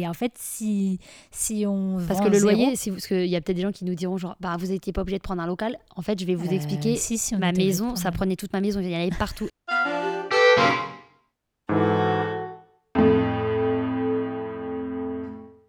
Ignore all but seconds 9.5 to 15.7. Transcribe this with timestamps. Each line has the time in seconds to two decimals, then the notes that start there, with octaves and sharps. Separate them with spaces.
9.69 B3 F5
9.85 F3 D4
10.02 G4
10.31 G4 A4 B4
10.57 D#2 C#3 F#3 A#3 C6
11.69 G#2 E3 F#4 A4
12.95 F2 A2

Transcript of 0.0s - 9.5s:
et en fait, si, si on Parce que le zéro- loyer, si vous- parce qu'il y a peut-être des gens qui nous diront genre, bah vous n'étiez pas obligé de prendre un local. En fait, je vais vous Euh, expliquer. si, si, ma maison, ça prenait toute ma maison, il y en avait partout.